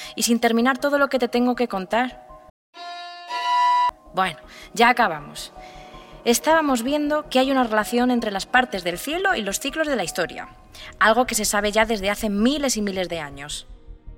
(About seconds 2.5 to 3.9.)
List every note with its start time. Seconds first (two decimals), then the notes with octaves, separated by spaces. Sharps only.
2.75 F4
3.27 F4 B5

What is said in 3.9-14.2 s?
Bueno, ya acabamos. Estábamos viendo que hay una relación entre las partes del cielo y los ciclos de la historia, algo que se sabe ya desde hace miles y miles de años.